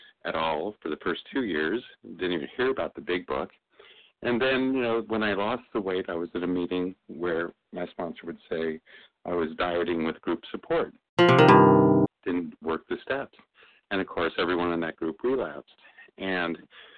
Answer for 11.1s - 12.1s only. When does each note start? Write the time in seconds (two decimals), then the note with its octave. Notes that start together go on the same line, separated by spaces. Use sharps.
11.19 F3
11.29 C3
11.38 D#3
11.48 G2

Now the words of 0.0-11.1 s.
at all for the first two years, didn't even hear about the big book. And then, you know, when I lost the weight, I was at a meeting where my sponsor would say I was dieting with group support,